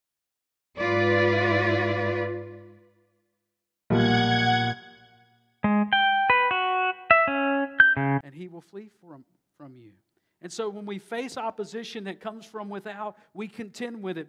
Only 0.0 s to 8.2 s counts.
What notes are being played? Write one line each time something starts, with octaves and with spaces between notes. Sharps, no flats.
G#2 F4 B4 D5
B1 A#2 F3 G3 F#5 G#6
G#3
G5
B4
F#4
E5
C#4
G6
C#3